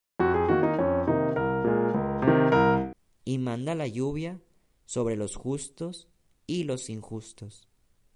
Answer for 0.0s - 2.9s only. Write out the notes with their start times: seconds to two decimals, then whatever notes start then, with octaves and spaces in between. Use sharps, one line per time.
0.20 F2 F#4
0.34 G#4
0.48 D#3 A#3 F#4
0.63 D#4
0.79 F2 C#4
1.07 C3 D#3 A#3 D#4
1.36 C2 A#4
1.64 A#2 G#3
1.94 C#2
2.22 C3
2.28 D#3
2.52 C2 A#4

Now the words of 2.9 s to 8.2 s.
y manda la lluvia sobre los justos y los injustos.